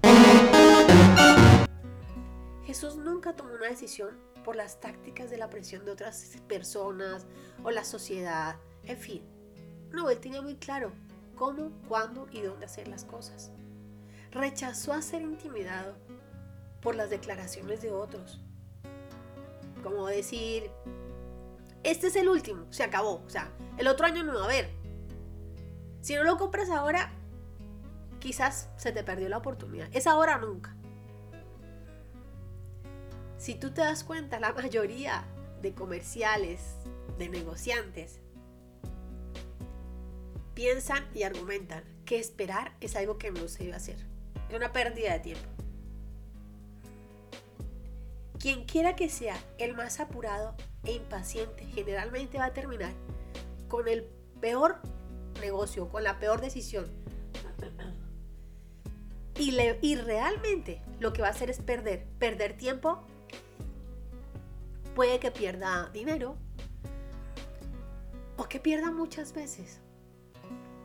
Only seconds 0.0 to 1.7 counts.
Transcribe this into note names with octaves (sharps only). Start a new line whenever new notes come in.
G#3 A#3 B3
D#4 G#4
G2 F3 F#3
D4 F#5 F6
F#2 A#2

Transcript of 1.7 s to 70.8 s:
Jesús nunca tomó una decisión por las tácticas de la presión de otras personas o la sociedad, en fin. No, él tenía muy claro cómo, cuándo y dónde hacer las cosas. Rechazó a ser intimidado por las declaraciones de otros. Como decir, este es el último, se acabó. O sea, el otro año no va a haber. Si no lo compras ahora, quizás se te perdió la oportunidad. Es ahora o nunca. Si tú te das cuenta, la mayoría de comerciales, de negociantes, piensan y argumentan que esperar es algo que no se debe hacer. Es una pérdida de tiempo. Quien quiera que sea el más apurado e impaciente generalmente va a terminar con el peor negocio, con la peor decisión. Y, realmente lo que va a hacer es perder, perder tiempo. Puede que pierda dinero o que pierda muchas veces